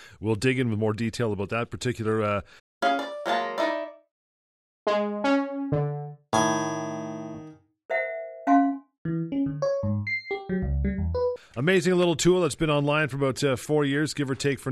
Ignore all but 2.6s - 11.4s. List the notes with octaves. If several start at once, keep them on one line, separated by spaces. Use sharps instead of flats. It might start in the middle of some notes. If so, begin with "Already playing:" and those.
C#4 G#4 F5
D5
F#3 G#3 A#3 A5
D#4 E4 D5
G#3
C#4
D3
A2 D#3 G#5
A#4 C5 E5 F#5
C#4 F5 G#5 C6
E3
C#4
D3
C#5
G#2
C7
G4
F#3
C#2
G3
E2
B4